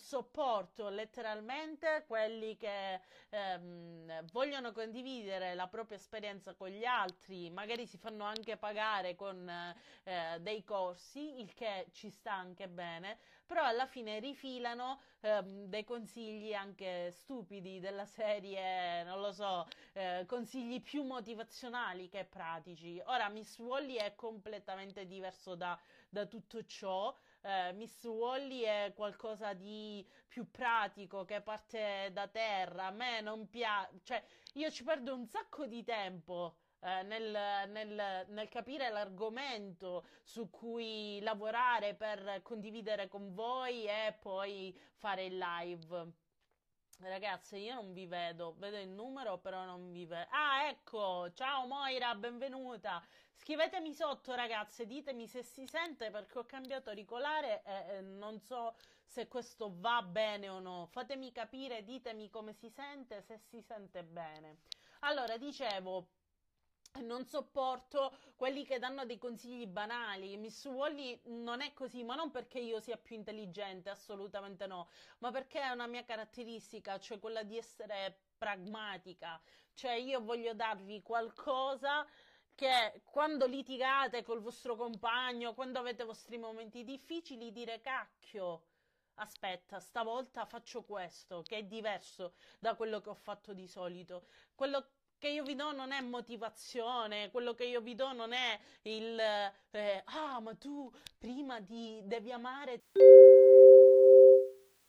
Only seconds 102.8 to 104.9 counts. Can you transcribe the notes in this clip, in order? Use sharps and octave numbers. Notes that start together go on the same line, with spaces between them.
G4 C5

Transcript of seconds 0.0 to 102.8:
sopporto letteralmente quelli che ehm, vogliono condividere la propria esperienza con gli altri, magari si fanno anche pagare con eh, dei corsi, il che ci sta anche bene, però alla fine rifilano ehm, dei consigli anche stupidi della serie, non lo so, eh, consigli più motivazionali che pratici. Ora Miss Wally è completamente diverso da, da tutto ciò eh, Miss Wally è qualcosa di più pratico che parte da terra. A me non piace, cioè io ci perdo un sacco di tempo. Eh, nel, nel, nel, capire l'argomento su cui lavorare per condividere con voi e poi fare il live. Ragazzi, io non vi vedo, vedo il numero, però non vi vedo. Ah, ecco! Ciao Moira, benvenuta. Scrivetemi sotto, ragazze, ditemi se si sente perché ho cambiato auricolare e non so se questo va bene o no. Fatemi capire, ditemi come si sente, se si sente bene. Allora, dicevo, non sopporto quelli che danno dei consigli banali. Miss Wally non è così, ma non perché io sia più intelligente, assolutamente no, ma perché è una mia caratteristica, cioè quella di essere pragmatica. Cioè io voglio darvi qualcosa che quando litigate col vostro compagno, quando avete i vostri momenti difficili, dire cacchio. Aspetta, stavolta faccio questo, che è diverso da quello che ho fatto di solito. Quello che io vi do non è motivazione, quello che io vi do non è il eh, ah, ma tu prima di devi amare